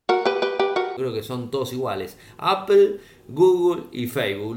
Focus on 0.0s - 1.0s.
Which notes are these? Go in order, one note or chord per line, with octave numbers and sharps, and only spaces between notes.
F#4 A#4
G4 B4
G4 B4
G4 B4
F#4 A#4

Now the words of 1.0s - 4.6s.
creo que son todos iguales. Apple, Google y Facebook.